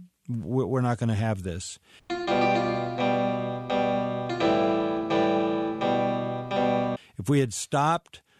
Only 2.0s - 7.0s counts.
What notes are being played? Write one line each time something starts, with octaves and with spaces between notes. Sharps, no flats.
F4
B2 G3 F4
G4
F4
B2 G3
B2 G3
F4
A2 E3 G3 E4
A2 E3 G3
B2 G3
G3
B2